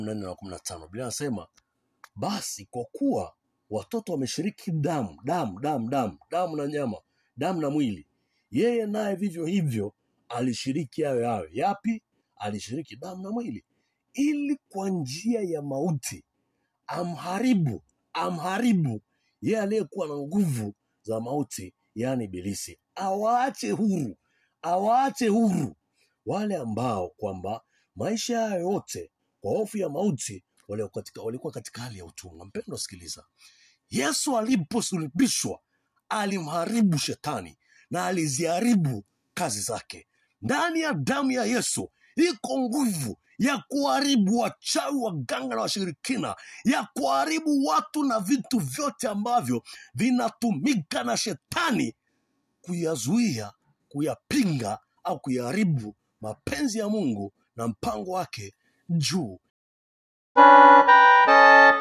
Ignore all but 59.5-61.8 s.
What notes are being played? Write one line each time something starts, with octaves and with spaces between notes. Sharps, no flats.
C#4 D4 B4
B4 G5 A#5
C#4 A4 D#5 A5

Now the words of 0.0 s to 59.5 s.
na nne na kumi na tano. Biblia anasema basi kwa kuwa watoto wameshiriki damu damu damu damu damu na nyama damu na mwili, yeye naye vivyo hivyo alishiriki hayo hayo. Yapi? Alishiriki damu na mwili, ili kwa njia ya mauti amharibu amharibu yeye aliyekuwa na nguvu za mauti, yaani Ibilisi, awaache huru, awaache huru wale ambao kwamba maisha yao yote kwa hofu ya mauti walikuwa katika, walikuwa katika hali ya utumwa. mpendo sikiliza, Yesu aliposulubishwa alimharibu shetani na aliziharibu kazi zake. Ndani ya damu ya Yesu iko nguvu ya kuharibu wachawi, waganga na washirikina, ya kuharibu watu na vitu vyote ambavyo vinatumika na shetani kuyazuia, kuyapinga au kuyaharibu mapenzi ya Mungu na mpango wake juu